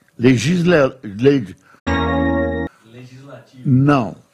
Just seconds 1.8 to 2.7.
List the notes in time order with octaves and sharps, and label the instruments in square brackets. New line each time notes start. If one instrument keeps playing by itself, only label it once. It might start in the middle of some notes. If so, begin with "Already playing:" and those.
[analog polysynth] E2 A#3 C#4 A#6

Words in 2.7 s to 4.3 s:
legislativo. Não,